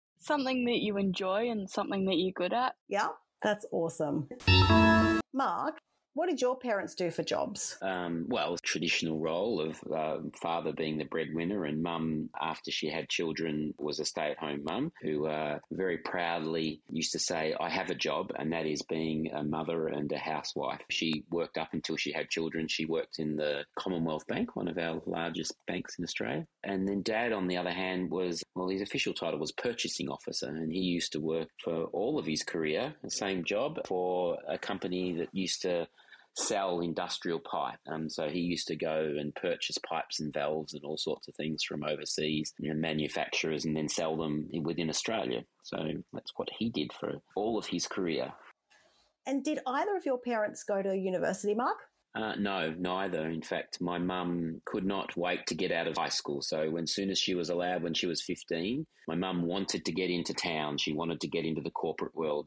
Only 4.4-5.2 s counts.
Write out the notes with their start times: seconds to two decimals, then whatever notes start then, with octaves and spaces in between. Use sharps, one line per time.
4.48 F#2 A5 A#5 E6
4.70 A3 E4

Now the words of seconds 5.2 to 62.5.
Mark, what did your parents do for jobs? Um, well, traditional role of uh, father being the breadwinner and mum, after she had children, was a stay at home mum who uh, very proudly used to say, I have a job, and that is being a mother and a housewife. She worked up until she had children. She worked in the Commonwealth Bank, one of our largest banks in Australia. And then dad, on the other hand, was, well, his official title was purchasing officer, and he used to work for all of his career, the same job, for a company that used to sell industrial pipe. Um, so he used to go and purchase pipes and valves and all sorts of things from overseas you know, manufacturers and then sell them within Australia. So that's what he did for all of his career. And did either of your parents go to university, Mark? Uh, no, neither. In fact, my mum could not wait to get out of high school. So, when soon as she was allowed, when she was 15, my mum wanted to get into town. She wanted to get into the corporate world.